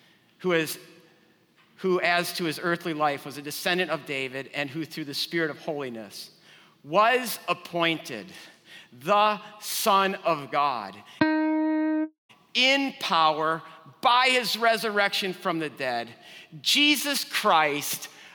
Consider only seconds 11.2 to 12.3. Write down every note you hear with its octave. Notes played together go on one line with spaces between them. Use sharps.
D#4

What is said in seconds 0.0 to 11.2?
who is who, as to his earthly life, was a descendant of David and who, through the Spirit of holiness, was appointed the Son of God